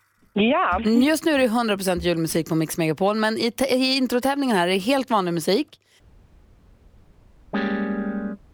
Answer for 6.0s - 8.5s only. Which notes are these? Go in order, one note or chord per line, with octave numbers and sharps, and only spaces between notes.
G3 G#3 A#3 C#4 G4